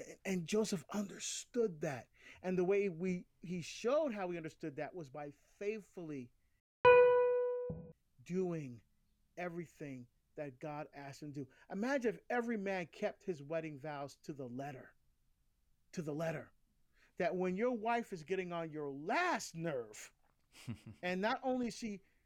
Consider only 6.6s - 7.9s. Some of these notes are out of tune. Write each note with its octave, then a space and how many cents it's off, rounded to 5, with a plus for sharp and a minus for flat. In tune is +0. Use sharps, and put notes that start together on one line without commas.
B4 -5